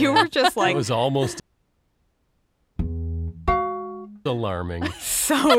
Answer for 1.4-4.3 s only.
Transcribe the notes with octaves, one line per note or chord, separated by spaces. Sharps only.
E2
G#3 F#4 F5